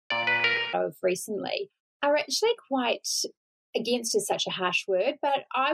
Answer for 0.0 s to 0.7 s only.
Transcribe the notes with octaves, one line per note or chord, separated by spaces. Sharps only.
A#2 D5
B4
A#4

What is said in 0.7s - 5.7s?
of recently, are actually quite against is such a harsh word, but I